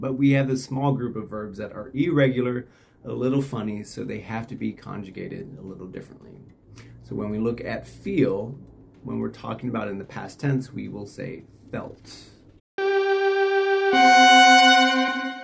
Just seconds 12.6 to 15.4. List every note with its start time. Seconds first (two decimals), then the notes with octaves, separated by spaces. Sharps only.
12.78 G4
13.93 C4 F#5